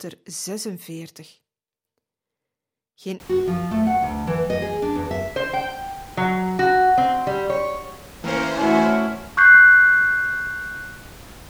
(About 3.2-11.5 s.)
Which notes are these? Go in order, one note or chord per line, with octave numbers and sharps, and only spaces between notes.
F#4
F3
A3
F#5
D2
E3
D#5
G#4
D4
E2
E5
C5
G5
F#3
F#4
C4
G3
C#5
E3 A#3 C#4 A#4 C5
A3 C#4 E4 F#4
C#6 F#6 G6 C7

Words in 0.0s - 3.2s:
er 46. Geen